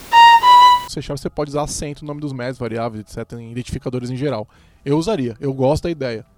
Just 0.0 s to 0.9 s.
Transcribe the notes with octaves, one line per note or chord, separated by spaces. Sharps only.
A#5
B5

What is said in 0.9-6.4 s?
C Sharp você pode usar acento no nome dos métodos, variáveis, etc., em identificadores em geral. Eu usaria, eu gosto da ideia.